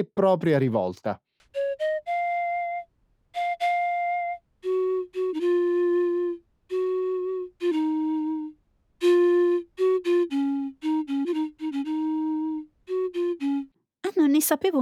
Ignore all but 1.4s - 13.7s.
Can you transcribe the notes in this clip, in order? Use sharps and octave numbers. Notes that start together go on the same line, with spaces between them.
C#5
D#5
F5
F5
F5
F#4
F#4
D#4
F4
F#4
F4
D#4
F4
F#4
F4
C#4
D#4
C#4
F4
D#4
D#4
C#4
D#4
F#4
F4
C#4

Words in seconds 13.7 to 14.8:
Ah, non ne sapevo